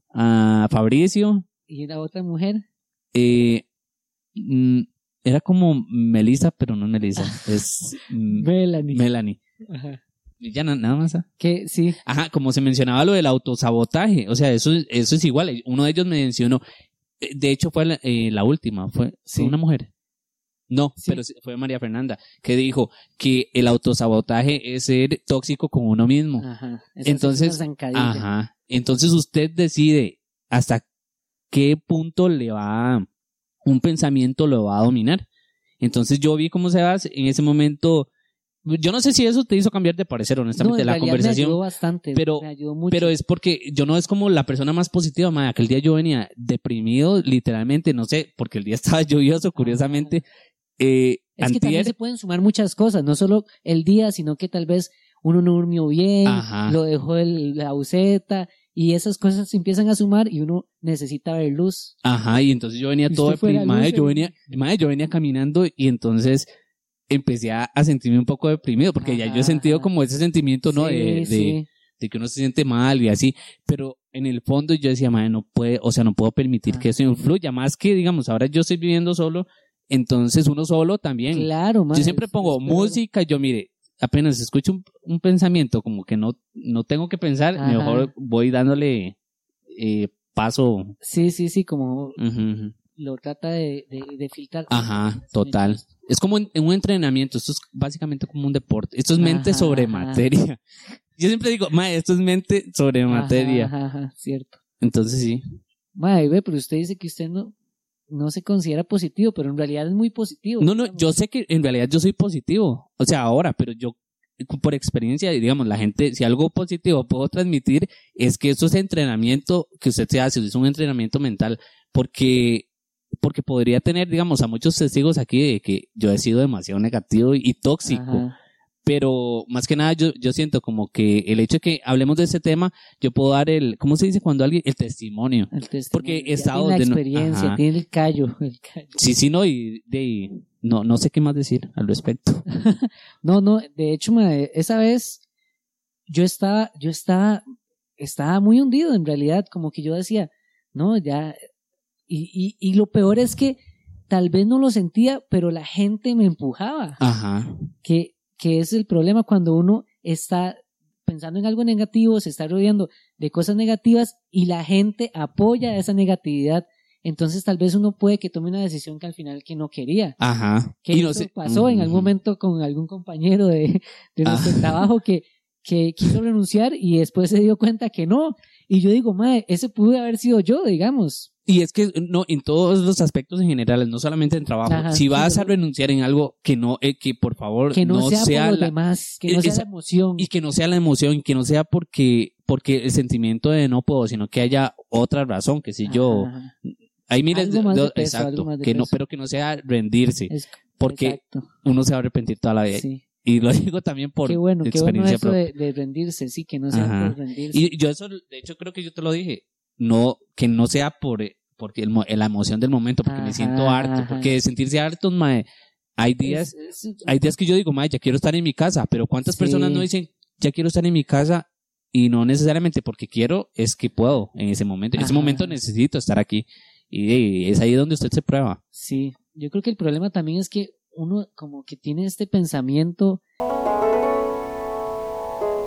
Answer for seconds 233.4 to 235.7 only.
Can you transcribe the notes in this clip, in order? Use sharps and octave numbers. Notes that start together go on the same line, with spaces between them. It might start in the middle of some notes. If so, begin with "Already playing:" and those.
Already playing: A3 B3
C#4
G#3 G#4
A3 A4
B3 B4
C#4 C#5
G#3 G#4